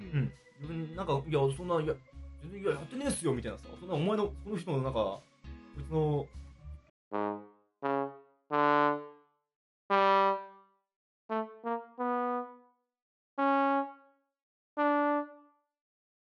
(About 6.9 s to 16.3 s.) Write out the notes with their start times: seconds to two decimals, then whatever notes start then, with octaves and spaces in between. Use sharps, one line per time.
7.12 G#2
7.83 C#3
8.51 D3
9.91 G3
11.30 A3
11.64 A#3
11.99 B3
13.39 C#4
14.78 D4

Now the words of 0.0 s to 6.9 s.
うん。自分なんか、いや、そんな、いや、全然、いや、やってねえっすよ、みたいなさ。そんなお前の、その人のなんか、こいつの、